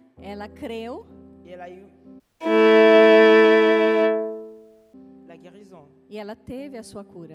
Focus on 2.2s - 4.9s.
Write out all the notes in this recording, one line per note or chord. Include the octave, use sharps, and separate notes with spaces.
A3 E4